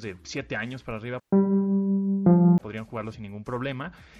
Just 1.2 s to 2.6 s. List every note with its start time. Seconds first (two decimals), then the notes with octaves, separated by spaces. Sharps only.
1.32 G3
2.26 F3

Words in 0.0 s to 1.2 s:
de 7 años para arriba